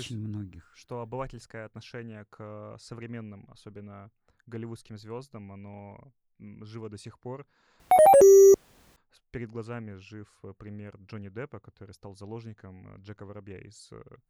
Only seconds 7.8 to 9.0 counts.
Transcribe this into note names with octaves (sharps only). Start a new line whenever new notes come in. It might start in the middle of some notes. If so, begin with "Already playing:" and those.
F#5
D#5
G5
C#5
G4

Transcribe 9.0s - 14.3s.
Перед глазами жив э, пример Джонни Деппа, который стал заложником э, Джека Воробья из э,